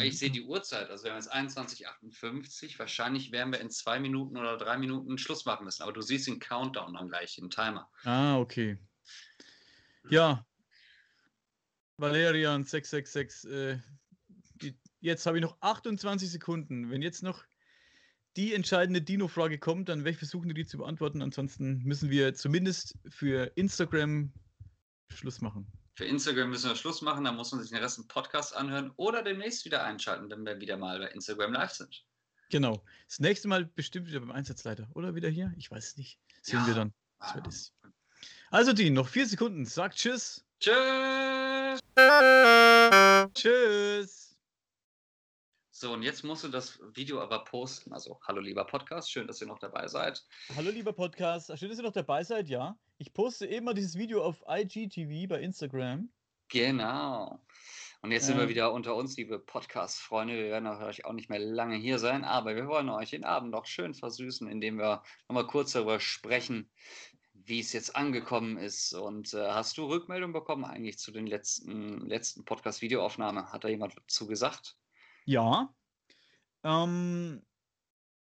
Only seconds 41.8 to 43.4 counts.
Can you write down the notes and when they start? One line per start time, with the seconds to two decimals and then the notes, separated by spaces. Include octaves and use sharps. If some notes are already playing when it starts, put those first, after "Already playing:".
41.97 C4
42.09 D4
42.21 C4
42.44 A#3
42.92 G3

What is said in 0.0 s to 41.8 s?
ich sehe die Uhrzeit. Also wir haben jetzt 21.58. Wahrscheinlich werden wir in zwei Minuten oder drei Minuten Schluss machen müssen. Aber du siehst den Countdown dann gleich, den Timer. Ah, okay. Ja. Valerian 666. Äh, die, jetzt habe ich noch 28 Sekunden. Wenn jetzt noch die entscheidende Dino-Frage kommt, dann werde ich versuchen, die zu beantworten. Ansonsten müssen wir zumindest für Instagram Schluss machen. Für Instagram müssen wir Schluss machen, dann muss man sich den Rest im Podcast anhören oder demnächst wieder einschalten, wenn wir wieder mal bei Instagram live sind. Genau. Das nächste Mal bestimmt wieder beim Einsatzleiter. Oder wieder hier? Ich weiß es nicht. Sehen ja. wir dann. Ah. Also, Dean, noch vier Sekunden. Sag Tschüss. Tschüss.